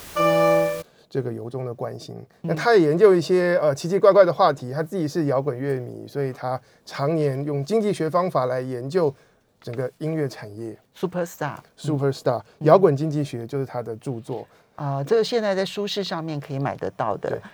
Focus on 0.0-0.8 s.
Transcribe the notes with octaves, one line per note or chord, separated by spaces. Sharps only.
E3 D5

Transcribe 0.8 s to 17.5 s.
这个由衷的关心。那他也研究一些呃奇奇怪怪的话题，他自己是摇滚乐迷，所以他常年用经济学方法来研究整个音乐产业。Superstar Superstar 摇滚经济学就是他的著作。啊、这个现在在书市上面可以买得到的。